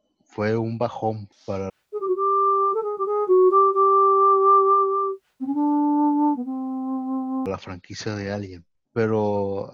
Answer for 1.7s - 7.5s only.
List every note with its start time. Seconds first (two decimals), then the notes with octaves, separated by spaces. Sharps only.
1.92 G#4
2.00 G4
2.07 F#4
2.16 G4
2.74 A4
2.83 G#4
2.98 G4
3.06 G#4
3.28 F#4
3.51 G4
3.74 G4
5.40 C4
5.46 C#4
5.54 D4
6.36 B3
6.45 C4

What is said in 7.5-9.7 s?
la franquicia de Alien. Pero